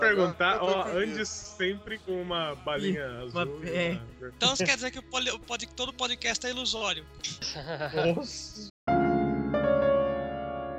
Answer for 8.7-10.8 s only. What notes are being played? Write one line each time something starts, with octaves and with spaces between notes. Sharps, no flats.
D2 C#3 F3 G#3 F5
D5
C#5
C#5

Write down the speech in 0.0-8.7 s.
perguntar, ó, ande sempre com uma balinha uma- azul. e é. uma- Então isso quer dizer que o poli- o pod- todo podcast é ilusório. Nossa.